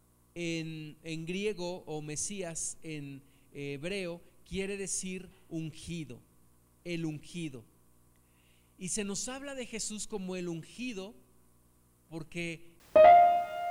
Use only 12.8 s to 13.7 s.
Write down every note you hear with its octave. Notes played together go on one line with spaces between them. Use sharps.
D#5
F5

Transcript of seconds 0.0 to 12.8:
en, en griego o Mesías en hebreo quiere decir ungido, el ungido. Y se nos habla de Jesús como el ungido porque